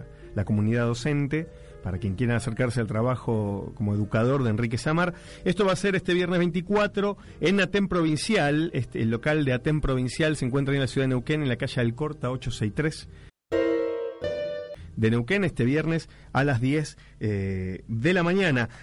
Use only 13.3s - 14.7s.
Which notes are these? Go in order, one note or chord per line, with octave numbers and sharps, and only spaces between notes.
E4 A#4 C5 C#5 D#5 E5
B4 D5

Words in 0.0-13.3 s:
la comunidad docente, para quien quiera acercarse al trabajo como educador de Enrique Samar. Esto va a ser este viernes 24 en Aten Provincial, este, el local de Aten Provincial se encuentra en la ciudad de Neuquén, en la calle Alcorta 863